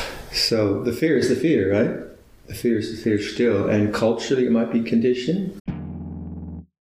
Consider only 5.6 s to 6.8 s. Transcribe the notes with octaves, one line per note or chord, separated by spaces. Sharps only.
E2 D3 F#3 A#3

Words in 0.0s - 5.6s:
So the fear is the fear, right? The fear is the fear still, and culturally it might be conditioned.